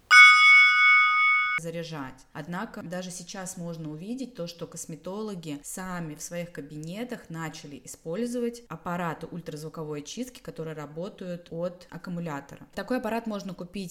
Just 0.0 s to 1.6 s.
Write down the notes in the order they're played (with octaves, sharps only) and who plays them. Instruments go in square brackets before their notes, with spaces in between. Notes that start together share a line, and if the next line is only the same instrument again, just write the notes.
[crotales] D#6 F#6 C#7